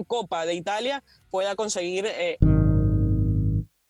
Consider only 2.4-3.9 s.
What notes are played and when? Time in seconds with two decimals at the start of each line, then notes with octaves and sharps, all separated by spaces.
2.42 G#1 F#2 C3 D#3